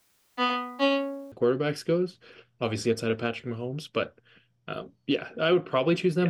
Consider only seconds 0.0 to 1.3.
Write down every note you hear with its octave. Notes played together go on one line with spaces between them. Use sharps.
B3
C#4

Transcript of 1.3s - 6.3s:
quarterbacks goes, obviously outside of Patrick Mahomes. But um, yeah, I would probably choose them.